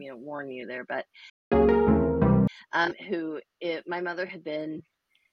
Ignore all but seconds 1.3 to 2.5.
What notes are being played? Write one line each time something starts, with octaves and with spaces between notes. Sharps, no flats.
C#2 C#3 F#3 A#3 G#4
A#4
D#2 C#3 E3 A3 C4
C#2 C3 E3 G3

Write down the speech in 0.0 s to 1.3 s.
you know, warn you there, but